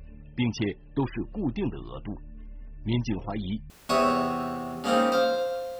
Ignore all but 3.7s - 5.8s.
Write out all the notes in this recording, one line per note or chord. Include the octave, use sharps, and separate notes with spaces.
E2 C3 C#5 E5 C#6 D#6
C#3 A#3 C4 D#4
C5 F5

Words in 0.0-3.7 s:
并且都是固定的额度。民警怀疑